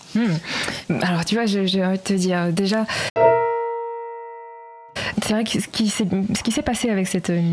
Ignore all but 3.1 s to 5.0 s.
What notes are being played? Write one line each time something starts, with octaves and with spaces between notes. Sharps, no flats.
A#4 E5